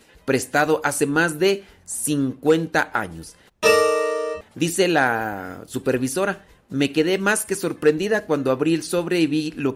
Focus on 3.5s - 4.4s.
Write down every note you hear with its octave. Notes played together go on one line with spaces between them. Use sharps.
D#4 A4 A#4 D5 A5